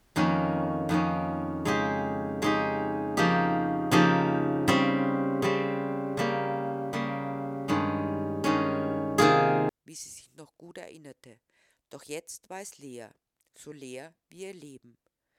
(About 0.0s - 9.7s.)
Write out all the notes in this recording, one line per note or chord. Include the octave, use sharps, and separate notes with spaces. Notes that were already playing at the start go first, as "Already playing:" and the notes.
F2 D#3 A#3 C#4
F2 D#3 A#3 C#4
C#3 G#3 D#4 G4
C#3 G#3 D#4 G4
C#3 F3 A#3 D#4 G4
C#3 F3 A#3 D#4 G4
C#3 G3 C4
C#3 G3 C4
C#3 G3 A#3
C#3 G3 A#3
G2 D#3 G#3 C#4
G2 D#3 G#3 C#4
C3 D#3 A#3 F4 G#4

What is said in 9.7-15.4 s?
wie sie sich noch gut erinnerte, doch jetzt war es leer, so leer wie ihr Leben,